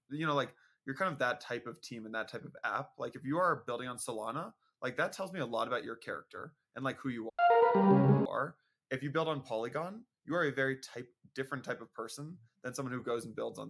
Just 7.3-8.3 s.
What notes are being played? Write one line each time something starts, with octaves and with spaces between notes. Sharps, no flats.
F5
A#4
B4
G3
C#3
G#3